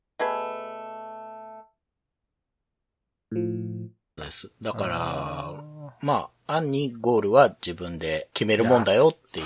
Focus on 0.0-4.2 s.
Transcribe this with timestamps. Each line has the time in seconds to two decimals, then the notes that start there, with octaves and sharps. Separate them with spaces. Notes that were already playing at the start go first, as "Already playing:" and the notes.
0.19 B2 A3 G#4 B4
3.32 A2 F3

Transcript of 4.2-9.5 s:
そうです。だからあ、まあ、暗にゴールは自分で決めるもんだよっていう。